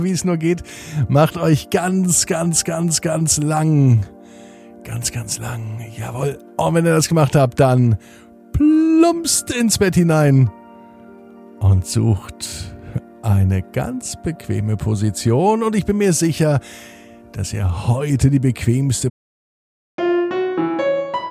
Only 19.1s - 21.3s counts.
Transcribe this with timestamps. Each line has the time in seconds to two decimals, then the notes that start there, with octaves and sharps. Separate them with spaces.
19.98 F4
20.31 F#4
20.57 E3
20.79 C#5
21.14 B5